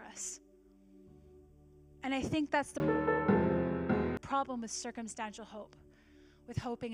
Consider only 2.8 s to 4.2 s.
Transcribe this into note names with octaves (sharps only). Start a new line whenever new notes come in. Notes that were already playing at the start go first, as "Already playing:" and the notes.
Already playing: D#2 D#3 G3 C#5
A4
A4
E2 C3 F3 G#3 A4
E2 B2 G#3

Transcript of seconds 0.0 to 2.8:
us. And I think that's the